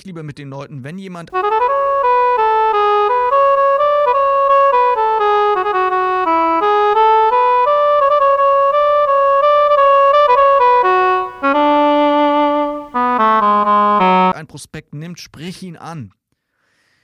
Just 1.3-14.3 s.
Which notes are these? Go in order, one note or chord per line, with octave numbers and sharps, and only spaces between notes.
F#4
G#4
A4
B4
C#5
B4
A4
G#4
B4
C#5
C#5
D5
B4
C#5
C#5
B4
A4
G#4
F#4
G#4
F#4
F#4
E4
G#4
A4
B4
D5
C#5
D5
C#5
C#5
D5
C#5
D5
D5
C#5
D5
B4
C#5
B4
F#4
C#4
D4
B3
A3
G#3
G#3
F#3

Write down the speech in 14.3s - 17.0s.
ein Prospekt nimmt, sprich ihn an.